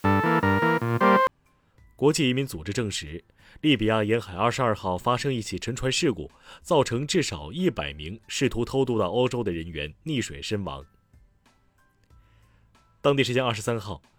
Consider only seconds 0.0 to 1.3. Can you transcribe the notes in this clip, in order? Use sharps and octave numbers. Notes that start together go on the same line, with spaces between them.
G2 A4
E3 A#3
G2 A#4
E3 A#3
A#2
G3 A#3 C5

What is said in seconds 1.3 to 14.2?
国际移民组织证实，利比亚沿海二十二号发生一起沉船事故，造成至少一百名试图偷渡到欧洲的人员溺水身亡。当地时间二十三号，